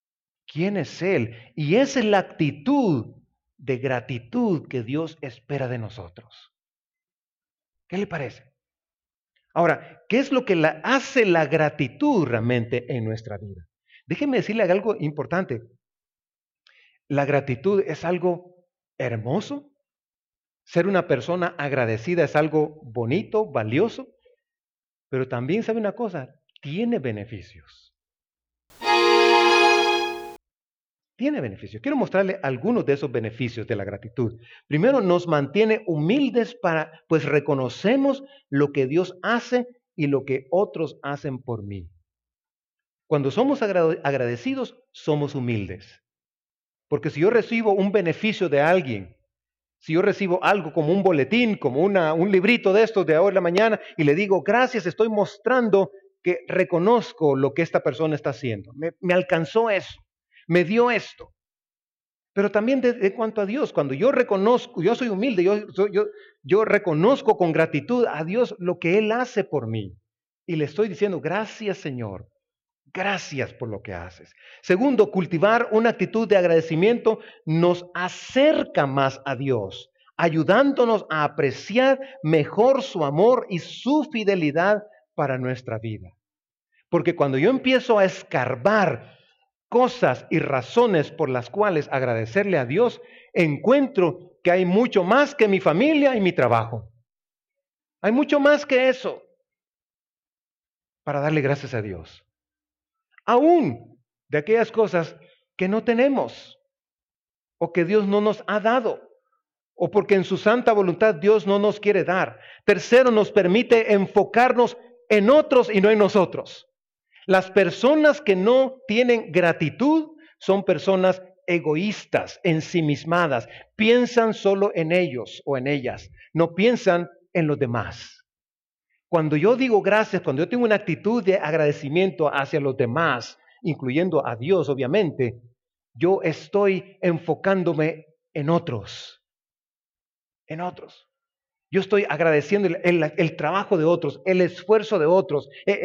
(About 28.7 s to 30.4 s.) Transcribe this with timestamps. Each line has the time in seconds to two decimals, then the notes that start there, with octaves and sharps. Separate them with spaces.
28.83 A#3 F4 G#4 A#5
29.49 G#5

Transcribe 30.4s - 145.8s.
Tiene beneficios. Quiero mostrarle algunos de esos beneficios de la gratitud. Primero, nos mantiene humildes para, pues reconocemos lo que Dios hace y lo que otros hacen por mí. Cuando somos agradecidos, somos humildes. Porque si yo recibo un beneficio de alguien, si yo recibo algo como un boletín, como una, un librito de estos de ahora en la mañana, y le digo, gracias, estoy mostrando que reconozco lo que esta persona está haciendo. Me, alcanzó eso, me dio esto. Pero también de, cuanto a Dios, cuando yo reconozco, yo soy humilde, yo, yo, yo reconozco con gratitud a Dios lo que Él hace por mí. Y le estoy diciendo, gracias Señor, Gracias por lo que haces. Segundo, cultivar una actitud de agradecimiento nos acerca más a Dios, ayudándonos a apreciar mejor su amor y su fidelidad para nuestra vida. Porque cuando yo empiezo a escarbar cosas y razones por las cuales agradecerle a Dios, encuentro que hay mucho más que mi familia y mi trabajo. Hay mucho más que eso para darle gracias a Dios aún de aquellas cosas que no tenemos o que Dios no nos ha dado o porque en su santa voluntad Dios no nos quiere dar. Tercero, nos permite enfocarnos en otros y no en nosotros. Las personas que no tienen gratitud son personas egoístas, ensimismadas, piensan solo en ellos o en ellas, no piensan en los demás. Cuando yo digo gracias, cuando yo tengo una actitud de agradecimiento hacia los demás, incluyendo a Dios, obviamente, yo estoy enfocándome en otros, en otros. Yo estoy agradeciendo el, trabajo de otros, el esfuerzo de otros,